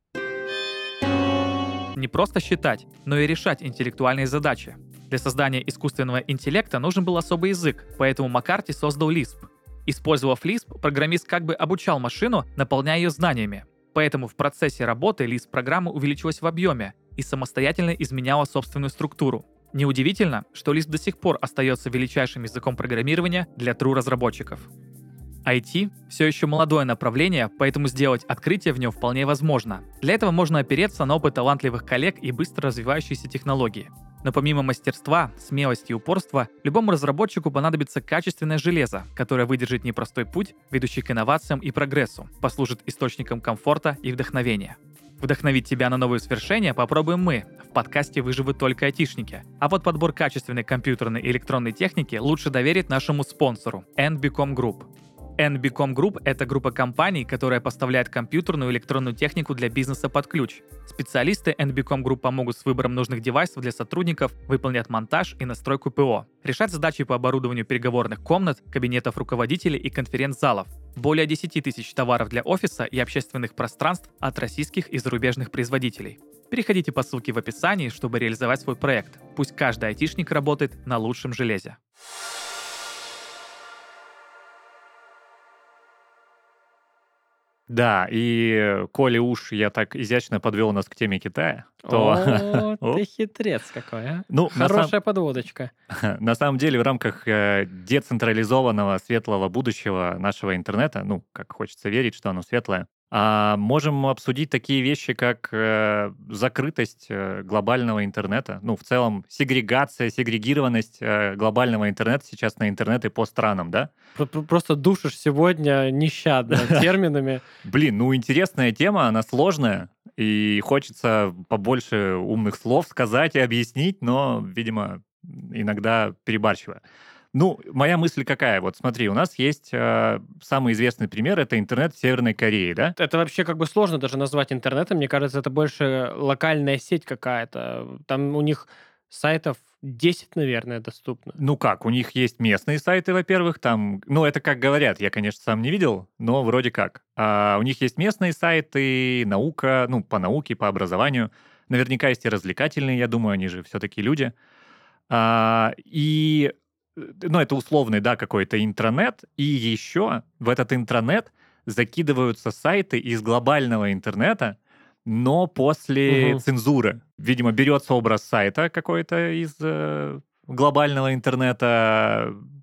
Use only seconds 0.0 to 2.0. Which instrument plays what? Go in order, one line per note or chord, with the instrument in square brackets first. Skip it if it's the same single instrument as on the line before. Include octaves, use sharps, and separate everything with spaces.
[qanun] G4 C5
[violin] D#5 A6
[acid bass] G2 [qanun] C4 B4 [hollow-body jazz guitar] C#4 [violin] F#4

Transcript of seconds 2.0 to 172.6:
не просто считать, но и решать интеллектуальные задачи. Для создания искусственного интеллекта нужен был особый язык, поэтому Маккарти создал Lisp. Использовав Lisp, программист как бы обучал машину, наполняя ее знаниями. Поэтому в процессе работы Lisp-программа увеличилась в объеме и самостоятельно изменяла собственную структуру. Неудивительно, что Lisp до сих пор остается величайшим языком программирования для true-разработчиков. IT– все еще молодое направление, поэтому сделать открытие в нем вполне возможно. Для этого можно опереться на опыт талантливых коллег и быстро развивающиеся технологии. Но помимо мастерства, смелости и упорства, любому разработчику понадобится качественное железо, которое выдержит непростой путь, ведущий к инновациям и прогрессу, послужит источником комфорта и вдохновения. Вдохновить тебя на новые свершения попробуем мы. В подкасте выживут только айтишники. А вот подбор качественной компьютерной и электронной техники лучше доверить нашему спонсору– NBCom Group. NBCom Group– это группа компаний, которая поставляет компьютерную и электронную технику для бизнеса под ключ. Специалисты NBCom Group помогут с выбором нужных девайсов для сотрудников, выполнят монтаж и настройку ПО, решать задачи по оборудованию переговорных комнат, кабинетов руководителей и конференц-залов. Более 10 тысяч товаров для офиса и общественных пространств от российских и зарубежных производителей. Переходите по ссылке в описании, чтобы реализовать свой проект. Пусть каждый айтишник работает на лучшем железе. Да, и коли уж я так изящно подвел нас к теме Китая, то... О, ты хитрец какой, а? Ну, Хорошая сам... подводочка. На самом деле, в рамках э, децентрализованного светлого будущего нашего интернета, ну, как хочется верить, что оно светлое, а можем обсудить такие вещи, как э, закрытость э, глобального интернета, ну, в целом, сегрегация, сегрегированность э, глобального интернета сейчас на интернеты по странам, да? Просто душишь сегодня нещадно терминами. Блин, ну, интересная тема, она сложная, и хочется побольше умных слов сказать и объяснить, но, видимо, иногда перебарщивая. Ну, моя мысль какая? Вот смотри, у нас есть э, самый известный пример, это интернет Северной Корее, да? Это вообще как бы сложно даже назвать интернетом. Мне кажется, это больше локальная сеть какая-то. Там у них сайтов 10, наверное, доступно. Ну как, у них есть местные сайты, во-первых, там, ну это как говорят, я, конечно, сам не видел, но вроде как. А у них есть местные сайты, наука, ну по науке, по образованию. Наверняка есть и развлекательные, я думаю, они же все-таки люди. А, и ну, это условный, да, какой-то интранет, и еще в этот интранет закидываются сайты из глобального интернета, но после угу. цензуры. Видимо, берется образ сайта какой-то из э, глобального интернета,